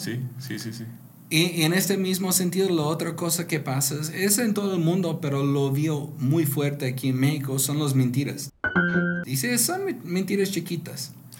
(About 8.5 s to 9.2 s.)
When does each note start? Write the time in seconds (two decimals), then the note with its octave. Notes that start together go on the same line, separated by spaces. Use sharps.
8.64 F#6
8.75 F3 F6 G6
8.94 F3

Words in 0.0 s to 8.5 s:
Sí, sí, sí, sí. Y, en este mismo sentido, la otra cosa que pasa es, en todo el mundo, pero lo vio muy fuerte aquí en México, son las mentiras.